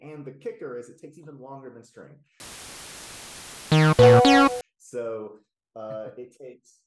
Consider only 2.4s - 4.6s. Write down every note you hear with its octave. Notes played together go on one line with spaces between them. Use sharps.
D#3
A#2 B4 F#5
C#4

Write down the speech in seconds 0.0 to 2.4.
And the kicker is it takes even longer than string.